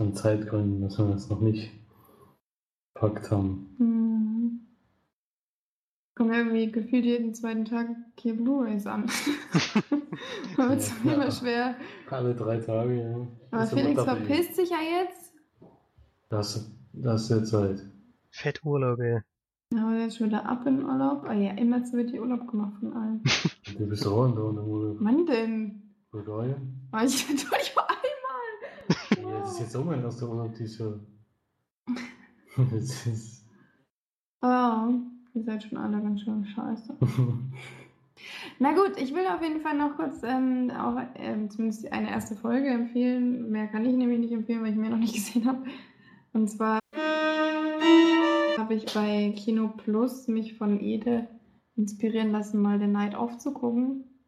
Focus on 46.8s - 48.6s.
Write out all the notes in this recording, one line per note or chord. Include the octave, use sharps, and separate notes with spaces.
D#4
E4 A#5
D5